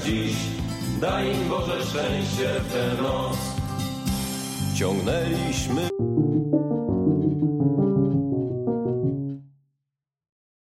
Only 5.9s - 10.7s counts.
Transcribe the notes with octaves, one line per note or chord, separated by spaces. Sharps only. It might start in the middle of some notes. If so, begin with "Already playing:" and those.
Already playing: G4
A#2
D3
D3
D4
A#3
F#2
D3
D3
D3
C#3
G3
C#3
C#3
B2
B2
A#3
B2
C#3